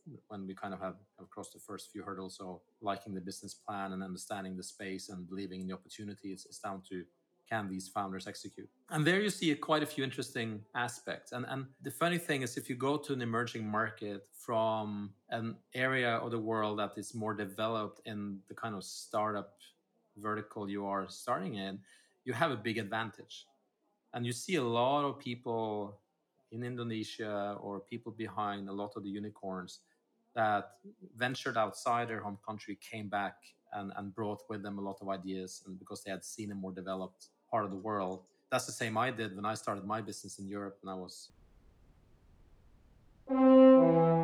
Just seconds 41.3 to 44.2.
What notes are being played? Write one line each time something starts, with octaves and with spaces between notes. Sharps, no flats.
C4
E3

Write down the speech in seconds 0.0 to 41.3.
when we kind of have, have crossed the first few hurdles so liking the business plan and understanding the space and believing in the opportunity it's, it's down to can these founders execute? And there you see quite a few interesting aspects. And, and the funny thing is, if you go to an emerging market from an area of the world that is more developed in the kind of startup vertical you are starting in, you have a big advantage. And you see a lot of people in Indonesia or people behind a lot of the unicorns that ventured outside their home country came back and, and brought with them a lot of ideas and because they had seen a more developed part of the world. That's the same I did when I started my business in Europe when I was